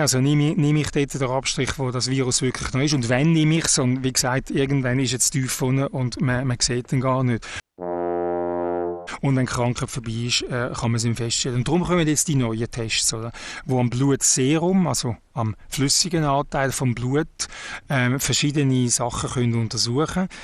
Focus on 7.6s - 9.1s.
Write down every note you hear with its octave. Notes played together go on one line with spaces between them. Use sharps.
F2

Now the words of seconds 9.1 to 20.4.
Und wenn Krankheit vorbei ist, äh, kann man es ihm feststellen. Und darum kommen jetzt die neuen Tests, oder? wo am Blutserum, also am flüssigen Anteil vom Blut ähm, verschiedene Sachen können untersuchen.